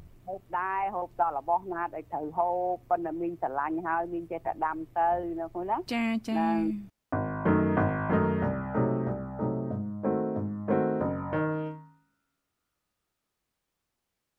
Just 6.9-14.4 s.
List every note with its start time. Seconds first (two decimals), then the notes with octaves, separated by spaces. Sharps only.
7.12 G#1
7.45 F#2 D#3 A3 D#4
7.77 G#1
8.10 F#2 D#3 A3 D#4
8.42 C2
8.74 C3 F#3 A3 D#4
9.06 C2
9.39 C3 F#3 A3 D#4
9.71 G#2
10.03 D#3 A3 C4 F#4
10.36 G#2
10.68 D#3 A3 C4 F#4
11.00 F#1
11.33 D#3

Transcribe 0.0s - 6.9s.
ហូបដែរហូបដល់របស់ណាដែលត្រូវហូបប៉ុន្តែមីងស្រឡាញ់ហើយមីងចេះតែដាំទៅណាមួយណាចាចា